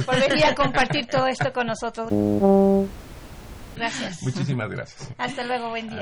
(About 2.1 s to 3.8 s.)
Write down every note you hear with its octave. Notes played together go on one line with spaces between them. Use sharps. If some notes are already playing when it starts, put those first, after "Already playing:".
Already playing: G#2
G3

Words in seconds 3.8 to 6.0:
Gracias. Muchísimas gracias. Hasta luego, buen día.